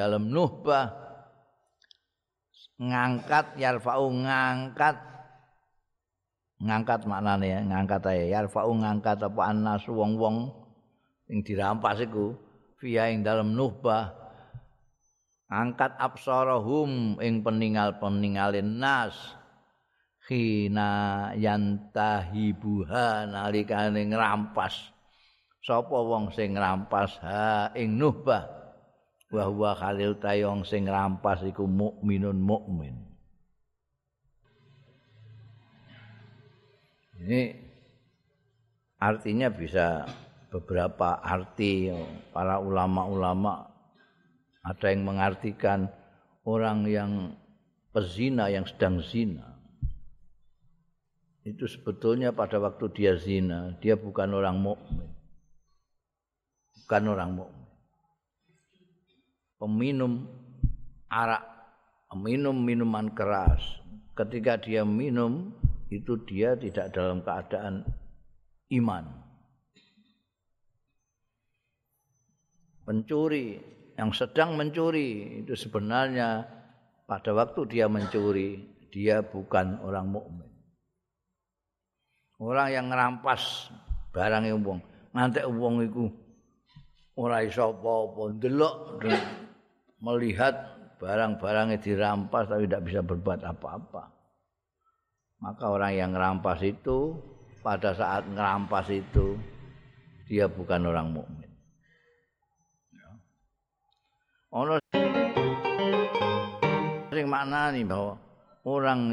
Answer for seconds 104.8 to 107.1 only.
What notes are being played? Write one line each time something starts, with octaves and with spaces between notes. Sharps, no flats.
G3 C#4
C4
A#3 C#4
C3 G4 A#4
G4 A#4
G3
G#4 C5
A#4
G#2 G#4 C5
D#3 G3 G4 A#4